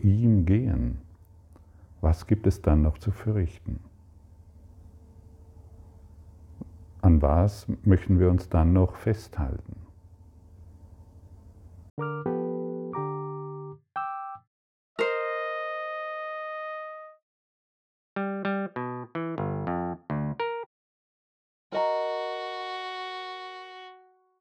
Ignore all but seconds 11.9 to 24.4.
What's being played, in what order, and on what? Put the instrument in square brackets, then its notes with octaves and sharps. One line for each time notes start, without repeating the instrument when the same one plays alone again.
[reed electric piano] D3 A#4 D6 F6
F3 B3 G4 A4 B4
D3 G4 A#5 D6
G5 D6 E6
[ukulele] A#4 C5 [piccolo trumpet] D#5
[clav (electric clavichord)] G3
G3
B2
E3
G1
F2
D2
A#4
[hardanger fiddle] F#4 [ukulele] A#4 D#5 A#5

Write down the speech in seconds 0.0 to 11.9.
ihm gehen, was gibt es dann noch zu fürchten? An was möchten wir uns dann noch festhalten?